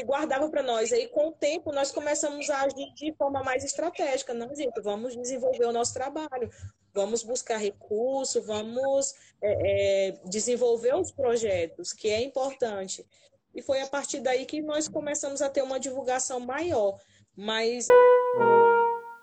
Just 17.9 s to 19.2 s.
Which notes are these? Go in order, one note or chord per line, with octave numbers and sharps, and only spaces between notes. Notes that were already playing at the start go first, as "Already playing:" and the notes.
Already playing: B4
B2 G#3 A#4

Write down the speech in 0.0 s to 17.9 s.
guardava para nós. Aí, com o tempo, nós começamos a agir de forma mais estratégica. Não, gente, vamos desenvolver o nosso trabalho, vamos buscar recurso, vamos é, é, desenvolver os projetos, que é importante. E foi a partir daí que nós começamos a ter uma divulgação maior, mas